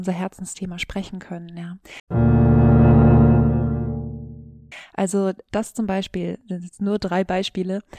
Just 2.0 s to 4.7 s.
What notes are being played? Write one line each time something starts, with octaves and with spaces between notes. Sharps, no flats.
D2 A#2